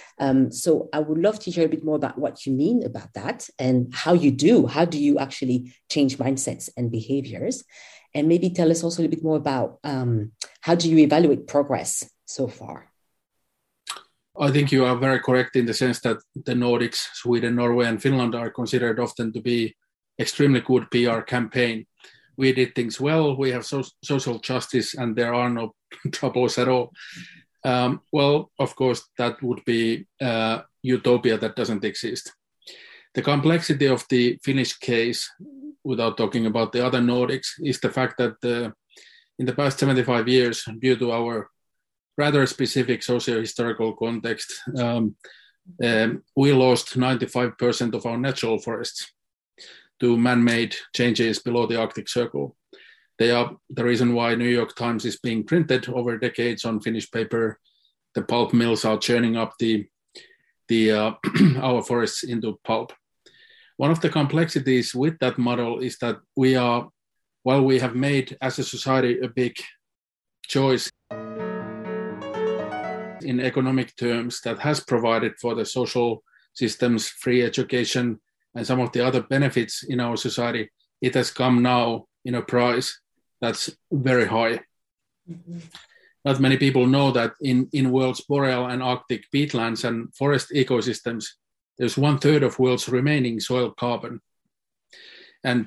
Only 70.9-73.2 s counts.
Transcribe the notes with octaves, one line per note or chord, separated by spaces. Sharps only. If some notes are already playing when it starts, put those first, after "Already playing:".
A2 D#5
F#3 A3
A2
F#3 A3
G#2
C#5
F#3 A3 A4
C#5
G#2 D#5
F#5
F#3 E5
A3